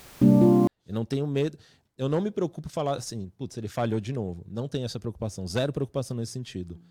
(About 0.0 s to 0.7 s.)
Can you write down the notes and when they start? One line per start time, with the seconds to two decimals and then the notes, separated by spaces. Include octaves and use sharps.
0.21 C3 G3 A#3 D4
0.41 F4